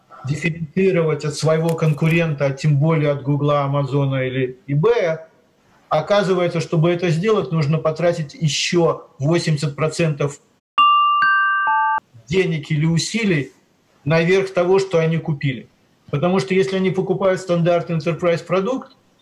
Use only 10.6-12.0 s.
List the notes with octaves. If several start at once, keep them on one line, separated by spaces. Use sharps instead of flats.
D6 F7
G6
A5